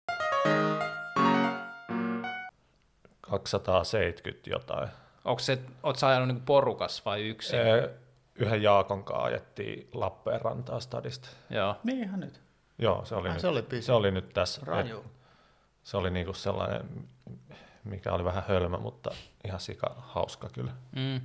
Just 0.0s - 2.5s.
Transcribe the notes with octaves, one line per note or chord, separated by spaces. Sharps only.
F5
D#5
C#5
D#3 G#3 D#5
F5
C#3 F#3 A#3 C#6
A#5
F#5
F5
A#2 F#3 A#3
F#5